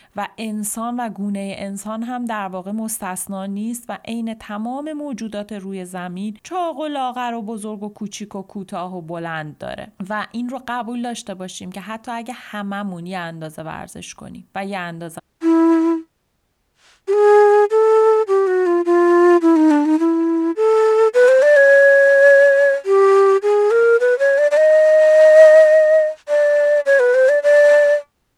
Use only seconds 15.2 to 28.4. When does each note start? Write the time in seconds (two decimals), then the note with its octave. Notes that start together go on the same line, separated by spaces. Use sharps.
15.42 E4
17.08 G4
17.13 G#4
17.71 A4
18.28 G4
18.47 F#4
18.66 F4
18.85 F4
19.42 E4
19.56 D#4
19.71 D4
19.85 D#4
19.99 E4
20.56 A4
21.14 B4
21.28 C5
21.42 D5
21.56 C#5
22.85 G4
23.43 G#4
23.71 A#4
24.00 B4
24.19 C#5
24.38 D5
24.51 D5
24.57 D#5
26.29 D5
26.86 C#5
26.99 B4
27.14 C5
27.29 D5
27.43 D5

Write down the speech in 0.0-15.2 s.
و انسان و گونه انسان هم در واقع مستثنا نیست و عین تمام موجودات روی زمین چاق و لاغر و بزرگ و کوچیک و کوتاه و بلند داره. و این رو قبول داشته باشیم که حتی اگه هممون یه اندازه ورزش کنیم و یه اندازه